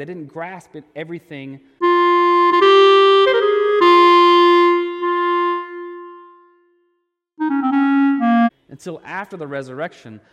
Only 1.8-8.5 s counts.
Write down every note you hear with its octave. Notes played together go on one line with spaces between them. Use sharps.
F4
F4
G4
C5
A#4
G#4
F4
F4
D#4
C#4
C4
C#4
A#3